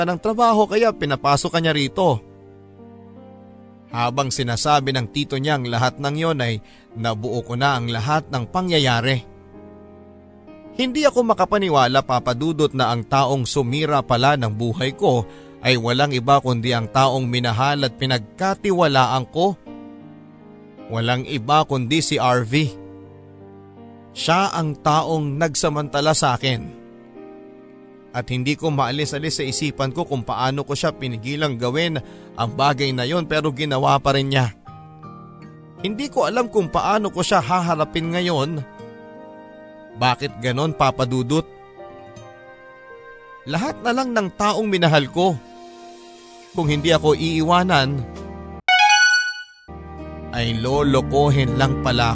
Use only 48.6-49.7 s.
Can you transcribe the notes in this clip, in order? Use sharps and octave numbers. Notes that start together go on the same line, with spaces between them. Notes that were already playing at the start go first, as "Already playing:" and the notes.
F#5
G#5
F#6